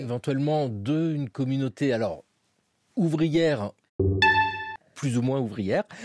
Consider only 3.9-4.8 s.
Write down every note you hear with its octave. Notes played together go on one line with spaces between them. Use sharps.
G2
A5